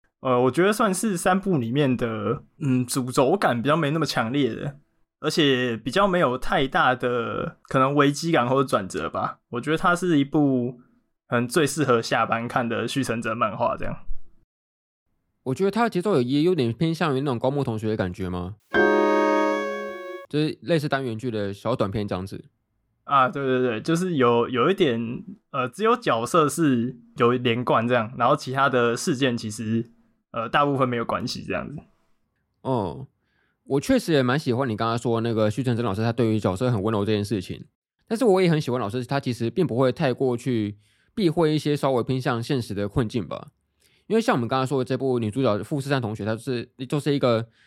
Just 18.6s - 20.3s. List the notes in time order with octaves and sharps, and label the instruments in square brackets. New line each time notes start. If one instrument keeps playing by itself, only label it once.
[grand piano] G#3 G6 [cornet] D#4 [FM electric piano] F4 F#4 [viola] C#5